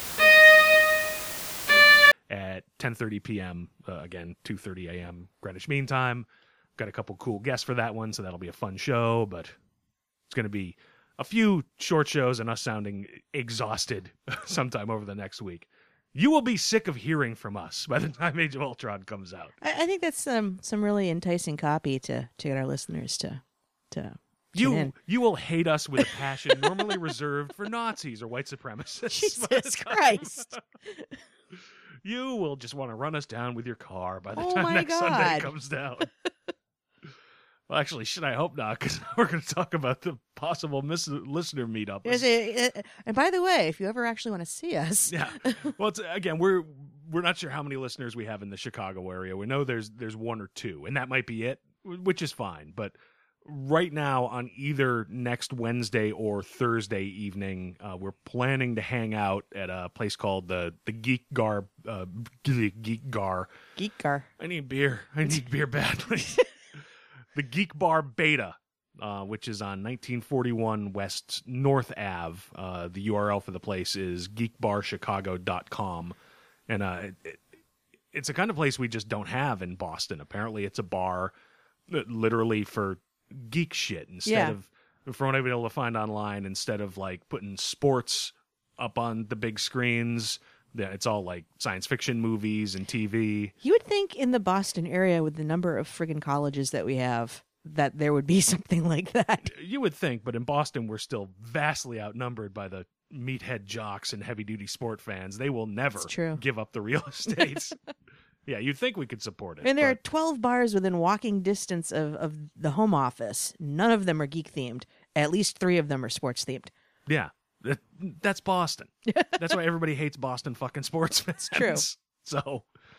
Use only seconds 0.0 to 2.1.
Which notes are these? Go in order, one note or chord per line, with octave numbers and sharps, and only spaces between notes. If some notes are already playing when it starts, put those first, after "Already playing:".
D#5
D5